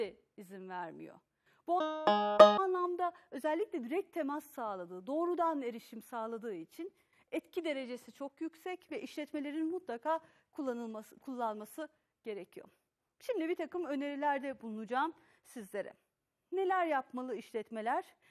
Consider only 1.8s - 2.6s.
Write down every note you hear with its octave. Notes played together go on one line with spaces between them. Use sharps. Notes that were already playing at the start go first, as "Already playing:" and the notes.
Already playing: D#4
G#3
G#3 D#5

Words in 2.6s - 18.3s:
anlamda özellikle direkt temas sağladığı, doğrudan erişim sağladığı için etki derecesi çok yüksek ve işletmelerin mutlaka kullanılması, kullanması gerekiyor. Şimdi bir takım önerilerde bulunacağım sizlere. Neler yapmalı işletmeler?